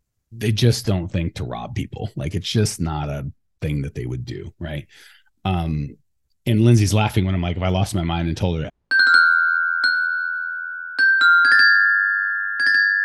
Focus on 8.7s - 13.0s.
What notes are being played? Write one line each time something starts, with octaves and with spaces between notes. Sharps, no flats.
G6
F#6
F6
F#6
F#6
G6
F6
G#6
A6
G#6
G#6
A6
G#6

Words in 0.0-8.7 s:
they just don't think to rob people. Like it's just not a thing that they would do. Right. Um, and Lindsay's laughing when I'm like, if I lost my mind and told her to